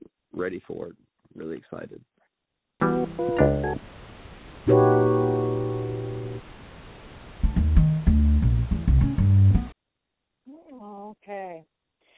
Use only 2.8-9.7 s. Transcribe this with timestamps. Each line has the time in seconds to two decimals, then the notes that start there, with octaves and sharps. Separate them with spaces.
2.81 E3 G3 B3 F#4
3.19 F4 B4
3.37 C#2 D4 A#5
3.64 F#4 A4 G#5
4.67 A#2 D#4 F#4 G4 B4 C#5
7.43 D4
7.56 D#2
7.76 D#3
8.07 D2
8.42 A#1
8.71 E2
8.88 C2
9.01 C#4
9.18 G2
9.55 B3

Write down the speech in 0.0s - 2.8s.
ready for it. Really excited.